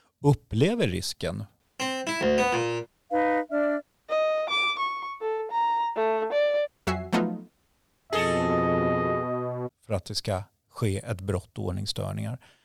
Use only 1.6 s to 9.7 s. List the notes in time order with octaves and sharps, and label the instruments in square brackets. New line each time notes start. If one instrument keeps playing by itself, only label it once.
[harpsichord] C4
E4
D2
B3
A#2
[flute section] D#4 B4 F5
D4 D5 E5 F6
[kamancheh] D#5
D6
C#6
A4
A#5
A3
D5
[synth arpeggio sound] F2 F#3 F#4 E5 G#5 C7
F3 F#3 A3 B3 D#4 F4
[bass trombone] F2 [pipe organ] B2 [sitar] G#4 A4 [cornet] D#5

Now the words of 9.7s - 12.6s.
för att det ska ske ett brott och ordningsstörningar.